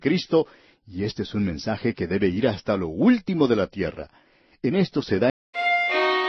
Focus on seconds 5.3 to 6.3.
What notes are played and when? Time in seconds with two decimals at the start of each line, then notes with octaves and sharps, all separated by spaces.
5.55 F5
5.89 D#4 F#4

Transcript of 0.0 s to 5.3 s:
Cristo, y este es un mensaje que debe ir hasta lo último de la tierra. En esto se da